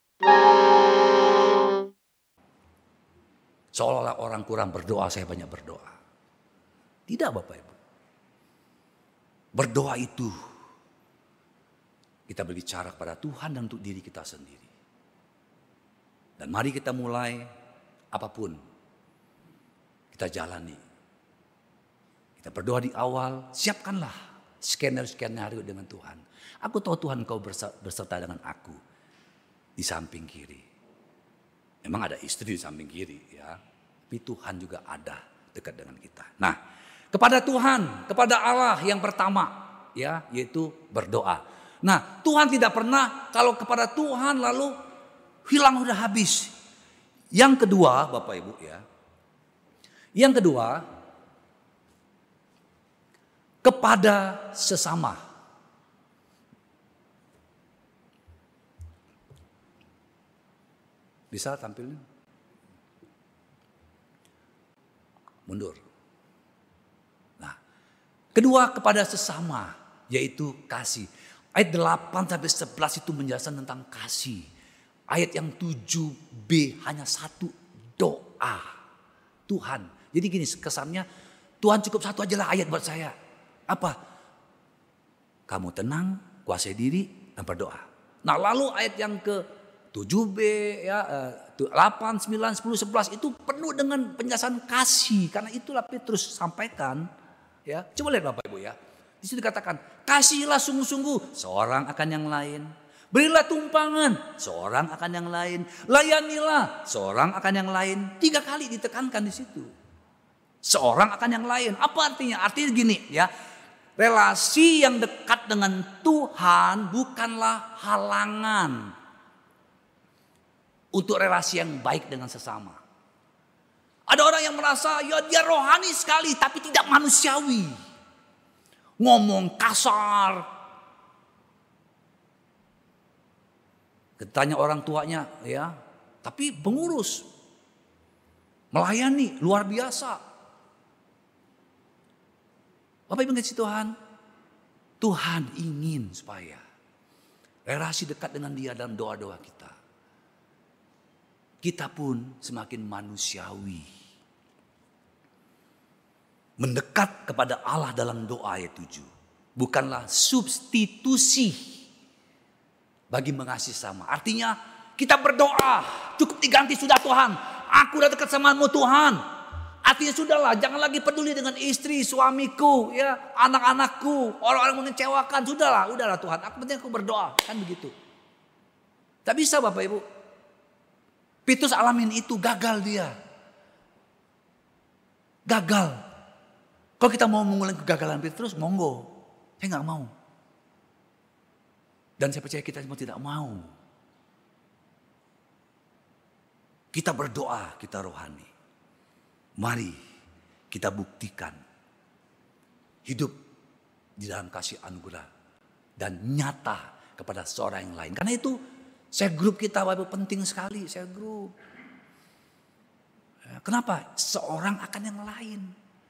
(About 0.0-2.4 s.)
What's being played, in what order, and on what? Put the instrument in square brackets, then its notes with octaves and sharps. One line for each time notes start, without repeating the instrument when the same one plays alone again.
[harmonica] G3 G#3 C4 [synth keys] G#5 A#5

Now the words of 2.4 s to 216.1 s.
Seolah-olah orang kurang berdoa, saya banyak berdoa. Tidak Bapak Ibu. berdoa itu kita berbicara kepada Tuhan dan untuk diri kita sendiri. Dan mari kita mulai apa pun kita jalani. Kita berdoa di awal, siapkanlah skenario-skenario dengan Tuhan. Aku tahu Tuhan kau berserta dengan aku di samping kiri. Memang ada istri di samping kiri ya. Tapi Tuhan juga ada dekat dengan kita. Nah, kepada Tuhan, kepada Allah yang pertama ya, yaitu berdoa. Nah, Tuhan tidak pernah kalau kepada Tuhan lalu hilang udah habis. Yang kedua, Bapak Ibu ya. Yang kedua, kepada sesama. Bisa tampilin? Mundur. Nah, kedua kepada sesama yaitu kasih. Ayat 8 sampai 11 itu menjelaskan tentang kasih. Ayat yang 7b hanya satu doa. Tuhan. Jadi gini kesannya Tuhan cukup satu aja lah ayat buat saya. Apa? Kamu tenang, kuasai diri dan berdoa. Nah lalu ayat yang ke 7b ya 8 9 10 11 itu penuh dengan penjelasan kasih karena itulah Petrus sampaikan ya coba lihat Bapak Ibu ya di situ dikatakan kasihlah sungguh-sungguh seorang akan yang lain. Berilah tumpangan seorang akan yang lain. Layanilah seorang akan yang lain. Tiga kali ditekankan di situ. Seorang akan yang lain. Apa artinya? Artinya gini ya. Relasi yang dekat dengan Tuhan bukanlah halangan untuk relasi yang baik dengan sesama. Ada orang yang merasa ya dia rohani sekali tapi tidak manusiawi. Ngomong kasar. Ketanya orang tuanya ya, tapi pengurus. Melayani luar biasa. Bapak Ibu ngasih Tuhan, Tuhan ingin supaya relasi dekat dengan dia dalam doa-doa kita kita pun semakin manusiawi. Mendekat kepada Allah dalam doa ayat 7. Bukanlah substitusi bagi mengasihi sama. Artinya kita berdoa cukup diganti sudah Tuhan. Aku udah dekat sama Tuhan. Artinya sudahlah, jangan lagi peduli dengan istri, suamiku, ya, anak-anakku, orang-orang mengecewakan. Sudahlah, udahlah Tuhan. Aku penting aku berdoa, kan begitu. Tak bisa Bapak Ibu. Petrus alamin itu gagal dia. Gagal. Kalau kita mau mengulangi kegagalan Petrus, monggo. Saya nggak mau. Dan saya percaya kita semua tidak mau. Kita berdoa, kita rohani. Mari kita buktikan hidup di dalam kasih anugerah dan nyata kepada seorang yang lain. Karena itu saya grup kita Bapak penting sekali, saya grup. Kenapa? Seorang akan yang lain.